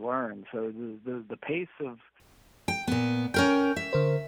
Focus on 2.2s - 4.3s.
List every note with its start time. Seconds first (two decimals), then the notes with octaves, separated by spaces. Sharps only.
2.68 G5
2.87 A#2 B3
3.34 C#4 A#4 G5 G6
3.76 E5
3.93 D3 A#4 C5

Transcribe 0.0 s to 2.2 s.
learned. So the the, the pace of